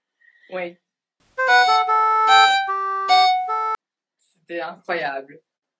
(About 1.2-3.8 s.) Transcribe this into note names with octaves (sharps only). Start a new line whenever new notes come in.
C5
B4 F#5
A4
A4
G5
G4
F#5
A4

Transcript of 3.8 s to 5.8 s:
c'était incroyable.